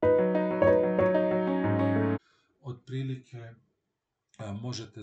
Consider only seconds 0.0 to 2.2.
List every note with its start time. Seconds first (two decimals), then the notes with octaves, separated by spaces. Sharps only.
0.02 D#4 B4
0.18 F#3
0.35 D#4
0.51 F#3
0.62 C#5
0.67 D#4 B4
0.83 F#3
0.99 F#3 C#5
1.14 D#4
1.31 F#3
1.47 C#4
1.64 G#2
1.79 C#4
1.96 A3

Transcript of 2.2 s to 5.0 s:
Otprilike Možete,